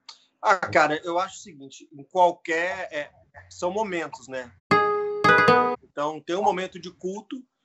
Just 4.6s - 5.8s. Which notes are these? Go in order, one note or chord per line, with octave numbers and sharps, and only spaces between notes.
G#4
G#4 B4
G#4
B3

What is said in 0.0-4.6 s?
Ah, cara, eu acho o seguinte: em qualquer. É, são momentos, né?